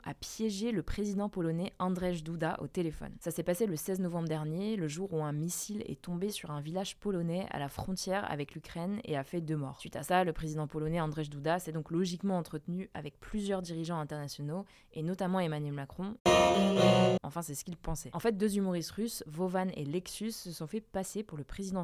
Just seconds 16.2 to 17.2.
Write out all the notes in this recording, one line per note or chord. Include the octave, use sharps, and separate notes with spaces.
F2 F3 A#3 C4 D#4 F4
G3
B2 D#3 F3 F#3